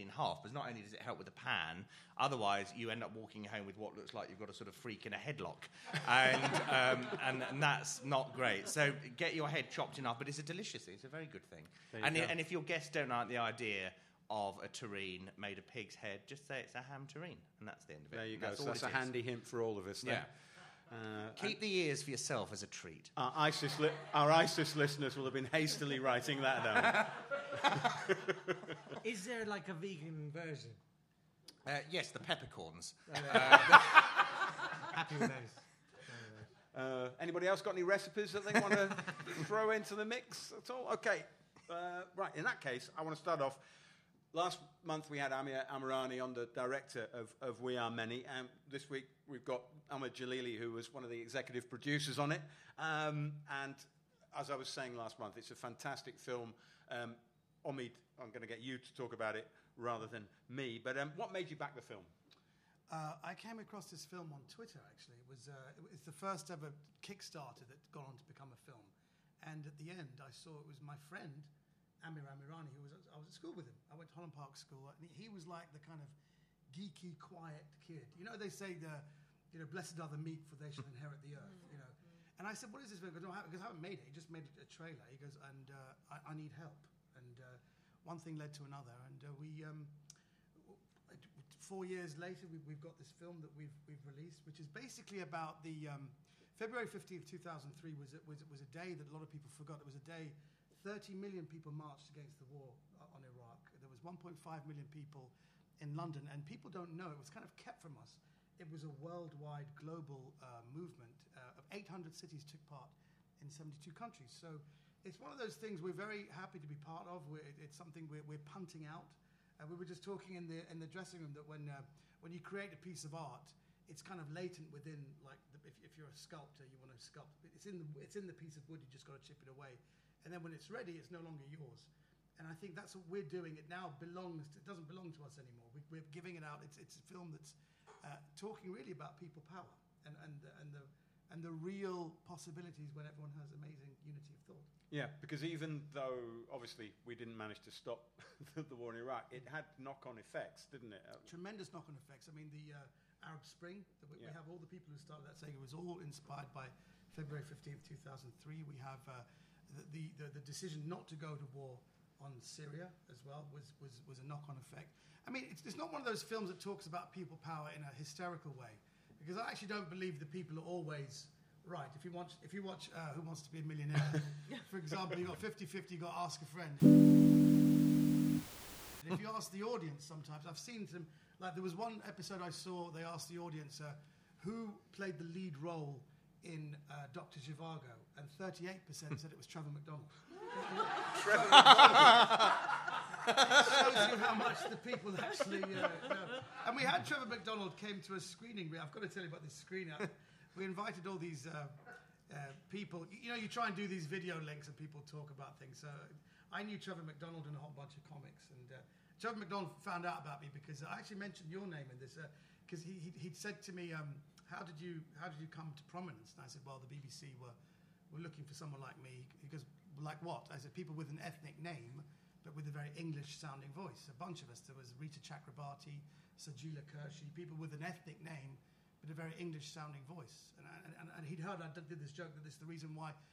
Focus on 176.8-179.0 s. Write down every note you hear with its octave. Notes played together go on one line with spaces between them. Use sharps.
D#3 G3 B3 D4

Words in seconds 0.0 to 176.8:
in half, because not only does it help with the pan, otherwise you end up walking home with what looks like you've got a sort of freak in a headlock. And, um, and, and that's not great. So get your head chopped in half, but it's a delicious thing. It's a very good thing. And, and if your guests don't like the idea of a terrine made of pig's head, just say it's a ham terrine, and that's the end of it. There you And go. That's So that's a handy hint for all of us. Then. Yeah. Uh, Keep the ears for yourself as a treat. our ISIS, li- our ISIS listeners will have been hastily writing that down. Is there like a vegan version? Uh, yes, the peppercorns. Happy with those. Uh, anybody else got any recipes that they want to throw into the mix at all? Okay, uh, right. In that case, I want to start off. Last month we had Amir Amirani on, the director of, of We Are Many, and this week we've got Omid Djalili, who was one of the executive producers on it. Um, and as I was saying last month, it's a fantastic film. Um, Omid, I'm going to get you to talk about it rather than me. But um, what made you back the film? Uh, I came across this film on Twitter. Actually, it was uh, it was the first ever Kickstarter that gone on to become a film. And at the end, I saw it was my friend Amir Amirani, who was I was at school with him. I went to Holland Park School, and he was like the kind of geeky, quiet kid. You know, they say the, you know, blessed are the meek, for they shall inherit the earth. You know, and I said, what is this? Because because I haven't made it. He just made a trailer. He goes, and uh, I, I, need help. And uh, one thing led to another, and uh, we. Um, four years later, we've, we've, got this film that we've, we've released, which is basically about the um, February 15th, 2003 was, it was, was a day that a lot of people forgot. It was a day 30 million people marched against the war uh, on Iraq. There was 1.5 million people in London, and people don't know. It was kind of kept from us. It was a worldwide, global uh, movement. Uh, 800 cities took part in 72 countries. So it's one of those things we're very happy to be part of. We're, it's something we're, we're punting out. Uh, we were just talking in the in the dressing room that when uh, when you create a piece of art, it's kind of latent within. Like the, if, if you're a sculptor, you want to sculpt. It's in the it's in the piece of wood. You just got to chip it away and then when it's ready, it's no longer yours. And I think that's what we're doing. It now belongs. To, it doesn't belong to us anymore. We, are giving it out. It's it's a film that's uh, talking really about people power and and and the and the real possibilities when everyone has amazing unity of thought. Yeah, because even though obviously we didn't manage to stop the war in Iraq, it had knock-on effects, didn't it? Tremendous knock-on effects. I mean, the uh, Arab Spring. We, yeah. we, have all the people who started that saying it was all inspired by February 15th, 2003. We have. Uh, the, the, the, decision not to go to war on Syria as well was, was, was a knock on effect. I mean, it's, it's not one of those films that talks about people power in a hysterical way, because I actually don't believe that people are always right. If you watch, if you watch uh, Who Wants to Be a Millionaire, for example, you got 50 50, you got Ask a Friend.